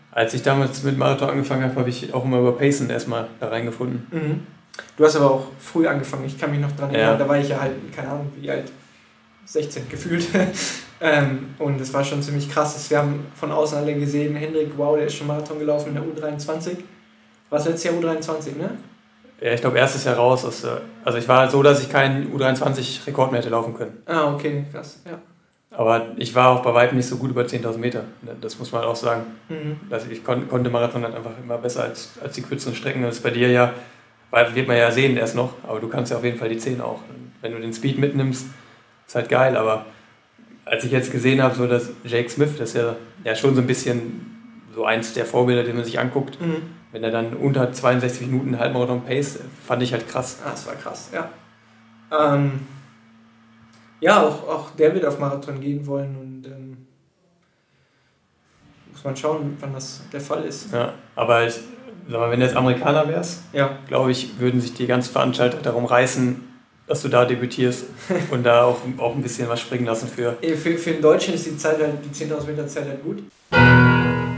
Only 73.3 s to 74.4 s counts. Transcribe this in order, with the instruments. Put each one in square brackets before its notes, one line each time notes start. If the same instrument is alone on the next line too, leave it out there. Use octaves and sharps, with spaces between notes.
[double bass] E2 B2 [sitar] G#3 A#4 B4